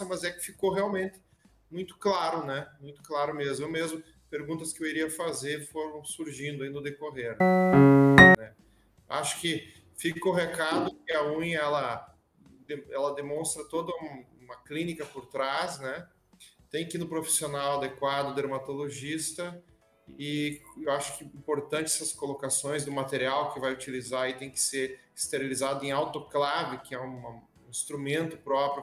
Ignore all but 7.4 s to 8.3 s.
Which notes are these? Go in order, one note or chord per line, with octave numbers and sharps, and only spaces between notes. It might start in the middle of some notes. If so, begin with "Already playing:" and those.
Already playing: F#3 B6
C#3
F#3 A#6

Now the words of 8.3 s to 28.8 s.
né? Acho que fica o recado que a unha, ela, ela demonstra toda uma clínica por trás, né? Tem que ir no profissional adequado, dermatologista, e eu acho que importante essas colocações do material que vai utilizar e tem que ser esterilizado em autoclave, que é um instrumento próprio